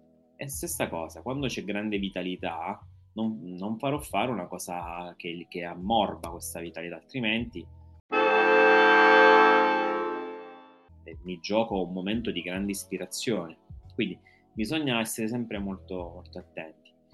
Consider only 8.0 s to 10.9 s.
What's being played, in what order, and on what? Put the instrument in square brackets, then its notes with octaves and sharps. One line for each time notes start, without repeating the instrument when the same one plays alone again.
[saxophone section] F2 G#2 C4 A4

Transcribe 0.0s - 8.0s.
E stessa cosa, quando c'è grande vitalità, non, non farò fare una cosa che, che ammorba questa vitalità, altrimenti